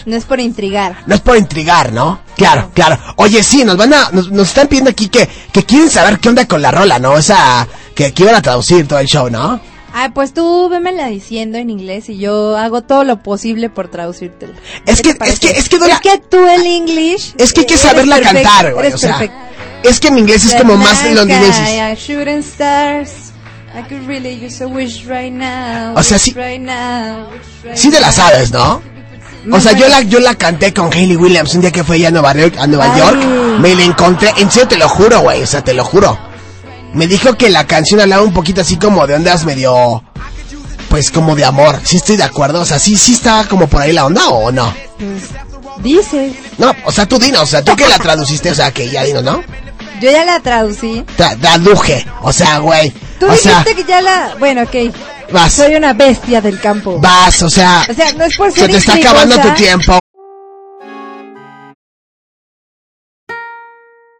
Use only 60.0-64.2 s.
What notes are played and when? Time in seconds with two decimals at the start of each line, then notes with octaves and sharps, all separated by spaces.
60.17 G4
60.80 A3 C#4 F#4 G#4 C#5 G#5
61.35 C#3 G#4 G5 B5
63.29 A#4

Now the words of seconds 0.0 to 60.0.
No es por intrigar. No es por intrigar, ¿no? Claro, claro. Oye, sí, nos van a, nos, nos están pidiendo aquí que, que quieren saber qué onda con la rola, ¿no? Esa, que, que iban a traducir todo el show, ¿no? Ah, pues tú vémela diciendo en inglés y yo hago todo lo posible por traducírtela. Es ¿Qué que, es que, es que, Dora, Es que tú el English. es que hay que saberla perfecto, cantar, güey, o sea, perfecto. es que en inglés es como más shooting stars. I could really use a wish right now. O sea, sí- Right now, wish right Sí te la sabes, ¿no? O sea, yo la, yo la canté con Hayley Williams un día que fue ella a Nueva York, a Nueva Ay. York. Me la encontré, en serio te lo juro, güey, o sea, te lo juro. Me dijo que la canción hablaba un poquito así como de ondas medio, pues como de amor. Sí estoy de acuerdo, o sea, sí, sí estaba como por ahí la onda o no. Dices. No, o sea, tú dinos, o sea, tú que la traduciste, o sea, que ya dinos, ¿no? Yo ya la traducí. Tra- traduje, o sea, güey. Tú O sea, dijiste que ya la. Bueno, ok. Vas. Soy una bestia del campo. vas, o sea, O sea, no es por se ser te está acabando tu tiempo,